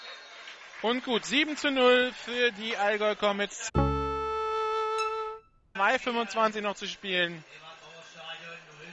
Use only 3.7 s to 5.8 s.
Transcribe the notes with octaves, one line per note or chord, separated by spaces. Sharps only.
C#2 C#4 A4
E6